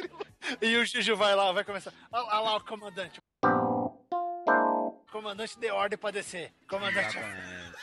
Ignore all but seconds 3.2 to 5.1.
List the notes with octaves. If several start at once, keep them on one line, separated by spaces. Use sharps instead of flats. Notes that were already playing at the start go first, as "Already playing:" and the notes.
A#1 G2 B3 C4 G4
F4
G#3 A#3 D4 E4 C5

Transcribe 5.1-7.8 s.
O comandante deu ordem pra descer. Comandante.